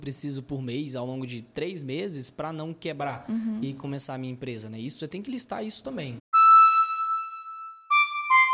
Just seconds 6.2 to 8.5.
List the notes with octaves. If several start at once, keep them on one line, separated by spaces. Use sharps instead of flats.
E6
D6
C6